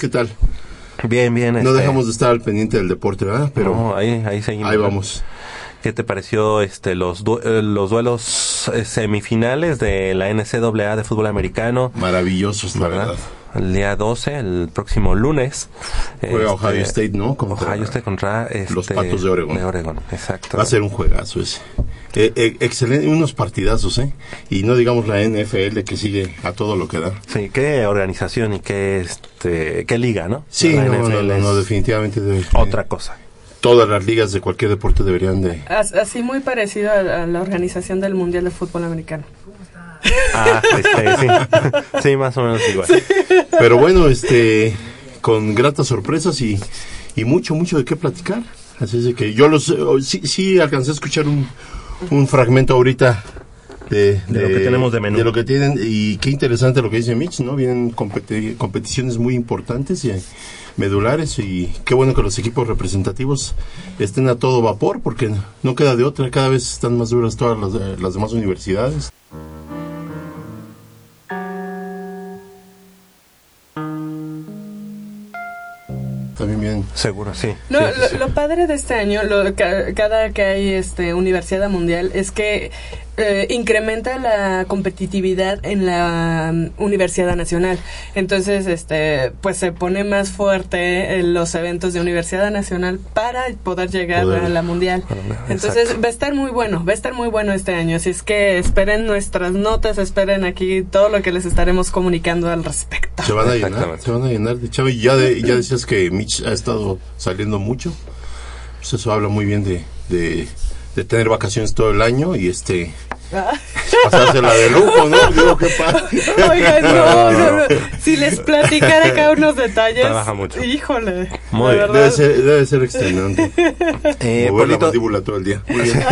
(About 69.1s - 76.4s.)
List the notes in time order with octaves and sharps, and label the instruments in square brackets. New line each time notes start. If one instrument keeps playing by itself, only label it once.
[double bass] D#2
E3 D4
F2 D#3
A2
[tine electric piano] F#3 G4 F#5 A#5 G#6 A6
D#3
G#3
F5
C2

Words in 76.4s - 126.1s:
también vienen Seguro, sí. No, Sí, sí, sí. lo, lo padre de este año, lo, ca- cada que hay este Universidad Mundial, es que eh, incrementa la competitividad en la mm, Universidad Nacional. Entonces, este, pues se pone más fuerte en los eventos de Universidad Nacional para poder llegar Poder. a la Mundial. Entonces, Exacto. va a estar muy bueno, va a estar muy bueno este año. Así es que esperen nuestras notas, esperen aquí todo lo que les estaremos comunicando al respecto. Se van a llenar, se van a llenar de chavo. Y ya, de, ya decías que Mitch ha estado saliendo mucho. Pues eso habla muy bien de, de, de tener vacaciones todo el año y este pasársela de lujo, ¿no? Digo, qué padre. Oigan, no, no, no. Si les platicara acá unos detalles. Trabaja mucho. Híjole. Muy bien. verdad. Debe ser, debe ser extenuante. Eh, Mover la Polito, mandíbula todo el día. Muy bien.